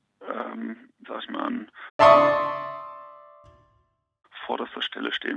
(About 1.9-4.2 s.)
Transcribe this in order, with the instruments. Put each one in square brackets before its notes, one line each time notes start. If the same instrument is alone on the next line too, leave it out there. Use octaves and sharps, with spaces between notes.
[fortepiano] D5 E5 A5 C6 C#6 D#6